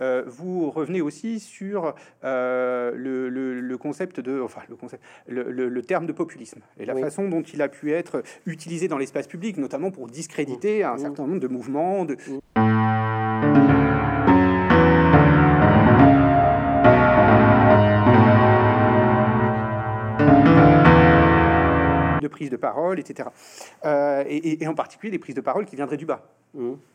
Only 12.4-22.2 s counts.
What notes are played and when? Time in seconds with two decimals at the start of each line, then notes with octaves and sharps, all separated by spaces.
12.56 A2
13.42 D3
13.55 C#3
13.69 D2 D3
14.27 F#2 F#3
14.70 E2 E3
15.13 D2 D3
15.62 G#2
15.74 A2
15.86 B2
15.99 C#2 C#3
16.84 B1 B2
17.17 G#2
17.28 A2
17.70 G#2
18.06 B2
18.14 A2
20.19 D3
20.27 C#2 C#3
20.46 E3
20.56 D2 D3
20.85 E2 E3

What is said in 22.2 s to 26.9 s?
de prises de parole, etc. Et, et, en particulier des prises de parole qui viendraient du bas.